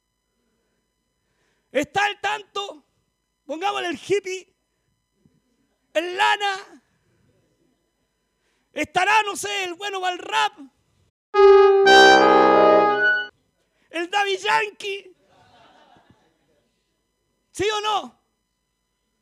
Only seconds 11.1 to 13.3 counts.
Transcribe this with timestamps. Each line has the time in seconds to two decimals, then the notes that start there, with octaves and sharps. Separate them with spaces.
11.34 G4 G#4
11.86 C2 G5
12.20 G#4
12.53 D#5
12.89 F#6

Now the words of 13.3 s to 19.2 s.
El David Yankee. ¿Sí o no?